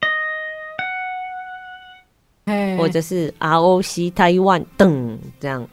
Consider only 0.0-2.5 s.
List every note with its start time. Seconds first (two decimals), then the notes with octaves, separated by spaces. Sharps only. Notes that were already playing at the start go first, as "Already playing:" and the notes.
0.03 D#5
0.79 F#5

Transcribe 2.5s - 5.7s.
或者是 ROC 台湾等这样。